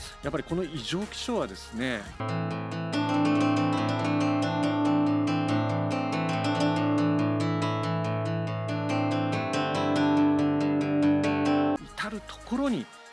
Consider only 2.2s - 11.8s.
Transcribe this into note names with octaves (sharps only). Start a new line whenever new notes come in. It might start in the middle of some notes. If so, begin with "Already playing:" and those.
Already playing: A2 C4 E4
E3
A2
E3
A2 D4
C4
E3
A3
A2
C4
E3 C4
A2 E4
D4
E3
A3
A2 C4
E3 D4
A2 D4
E3 C4
A2
E3 C4
A2 D4
E3
A2 C4
E3 A3
A2 C4
D4
E3
D4
A2
E3
A2
E3 E4
A2 E4
E3
A2
E3
A2
E3 D4
A2 C4
E3 C4
G2 A3
D3 C4
G2 E4
D3 D4
G2
D3
G2
D3
G2
D3 A3
G2 C4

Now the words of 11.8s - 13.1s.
至る所に